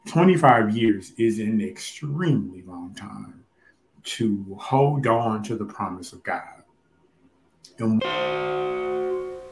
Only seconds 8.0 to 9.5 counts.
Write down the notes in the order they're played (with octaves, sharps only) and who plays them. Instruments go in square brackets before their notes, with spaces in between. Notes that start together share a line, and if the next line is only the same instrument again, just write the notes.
[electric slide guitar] F#4 C5